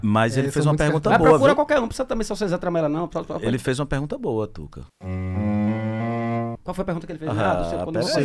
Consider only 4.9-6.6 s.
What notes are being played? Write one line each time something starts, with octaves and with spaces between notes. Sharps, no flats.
F#2
G#2
A2
A#2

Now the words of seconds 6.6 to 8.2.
Qual foi a pergunta que ele fez? Ah, Ah, do seu- quando o o